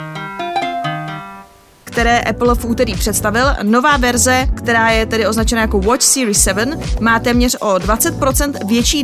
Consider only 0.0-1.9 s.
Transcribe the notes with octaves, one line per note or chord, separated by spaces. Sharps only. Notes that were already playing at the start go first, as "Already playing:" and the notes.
Already playing: D#3
G3
F4
G5
C4 F5
D#3
G3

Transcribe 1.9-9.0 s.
které Apple v úterý představil. Nová verze, která je tedy označena jako Watch Series 7, má téměř o 20% větší